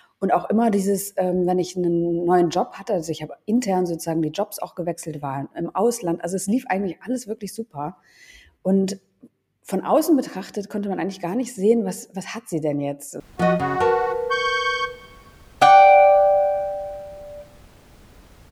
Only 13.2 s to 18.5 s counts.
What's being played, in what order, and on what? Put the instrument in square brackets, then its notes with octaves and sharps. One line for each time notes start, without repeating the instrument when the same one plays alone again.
[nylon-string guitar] F3 D#5 [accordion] F#4
[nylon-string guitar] C#3 [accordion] F#4
[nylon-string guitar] A#4 B4 A5
[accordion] C#6 G6
[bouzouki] D5 F#5 G5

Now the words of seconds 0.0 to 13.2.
und auch immer dieses, ähm, wenn ich einen neuen Job hatte, also ich habe intern sozusagen die Jobs auch gewechselt, war im Ausland. Also es lief eigentlich alles wirklich super. Und von außen betrachtet konnte man eigentlich gar nicht sehen, was, was hat sie denn jetzt?